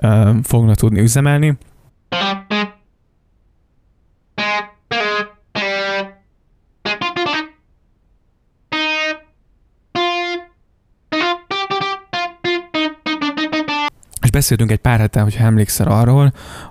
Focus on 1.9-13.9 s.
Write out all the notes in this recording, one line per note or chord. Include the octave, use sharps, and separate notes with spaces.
F3
G3
G#3
G#3
A#3
G#3
G#3
G3
G#3
F4
F4
D4
D#4
D#4
F4
D#4
F4
G4
G4
G4
F4
F4
D#4
D#4
D4
D#4
D#4
D4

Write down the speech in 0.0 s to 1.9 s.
fognak tudni üzemelni,